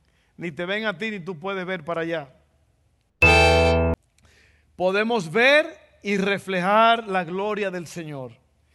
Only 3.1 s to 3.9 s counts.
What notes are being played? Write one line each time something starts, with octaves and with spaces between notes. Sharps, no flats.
E2 A4 G5 E7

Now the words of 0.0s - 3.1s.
ni te ven a ti ni tú puedes ver para allá.